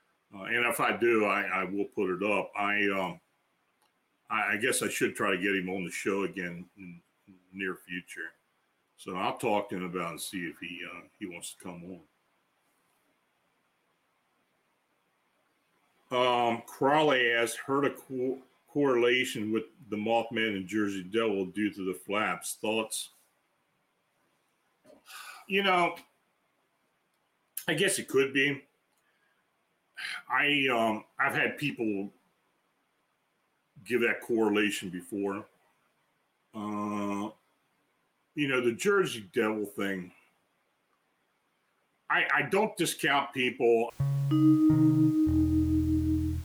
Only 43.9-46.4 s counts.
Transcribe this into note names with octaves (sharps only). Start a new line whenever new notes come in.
C#3
D#4
C3 D#3
E1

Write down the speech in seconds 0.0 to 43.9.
Uh, and if I do, I, I, will put it up. I, um, I, I guess I should try to get him on the show again in, in near future. So I'll talk to him about and see if he uh, he wants to come on. Um, Crawley has heard a co- correlation with the Mothman and Jersey Devil due to the flaps. Thoughts? You know, I guess it could be. I um, I've had people give that correlation before. Uh, you know, the Jersey Devil thing. I, I don't discount people.